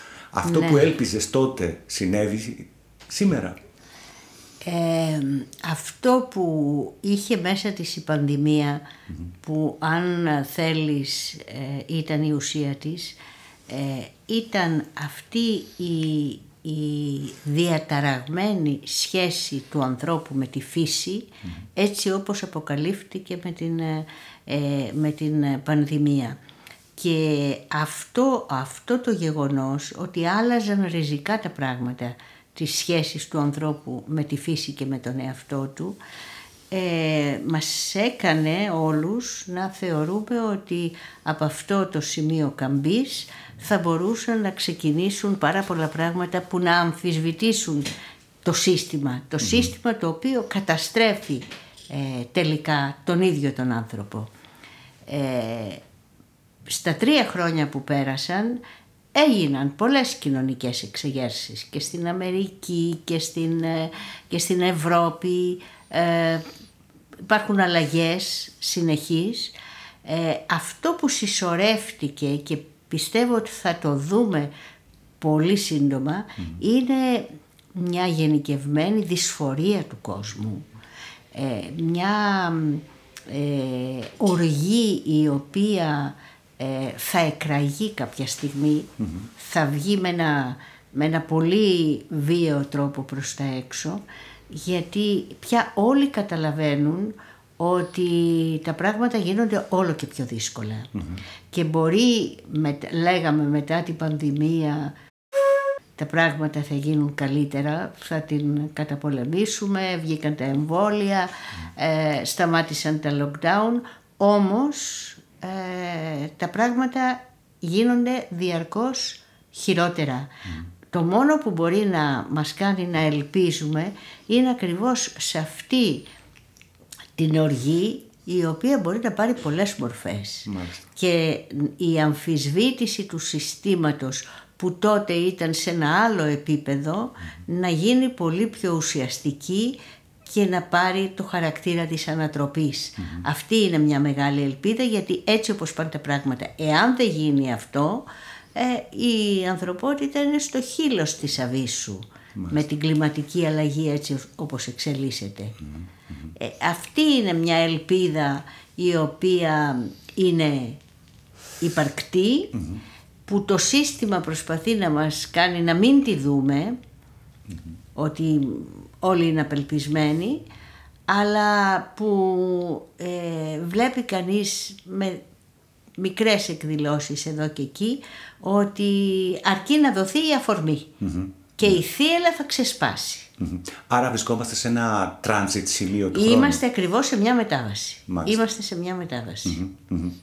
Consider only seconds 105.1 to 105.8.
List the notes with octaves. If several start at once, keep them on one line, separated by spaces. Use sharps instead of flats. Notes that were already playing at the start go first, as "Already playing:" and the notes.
C#5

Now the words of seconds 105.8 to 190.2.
τα πράγματα θα γίνουν καλύτερα, θα την καταπολεμήσουμε, βγήκαν τα εμβόλια, ε, σταμάτησαν τα lockdown, όμως ε, τα πράγματα γίνονται διαρκώς χειρότερα. Το μόνο που μπορεί να μας κάνει να ελπίζουμε είναι ακριβώς σε αυτή την οργή η οποία μπορεί να πάρει πολλές μορφές. Και η αμφισβήτηση του συστήματος που τότε ήταν σε ένα άλλο επίπεδο να γίνει πολύ πιο ουσιαστική και να πάρει το χαρακτήρα της ανατροπης Αυτή είναι μια μεγάλη ελπίδα γιατί έτσι όπως πάνε τα πράγματα, εάν δεν γίνει αυτό, ε, η ανθρωπότητα είναι στο χείλος της αβίσου με την κλιματική αλλαγή έτσι όπως ε, αυτή είναι μια ελπίδα η οποία είναι που το σύστημα προσπαθεί να μας κάνει να μην τη δουμε ότι όλοι είναι απελπισμένοι αλλά που ε, βλέπει κανείς με μικρές εκδηλώσεις εδώ και εκεί ότι αρκεί να δοθεί η αφορμή και η θύελα θα ξεσπάσει. Άρα βρισκόμαστε σε ένα transit σημείο του Είμαστε ακριβώς σε μια μετάβαση. Είμαστε σε μια μετάβαση.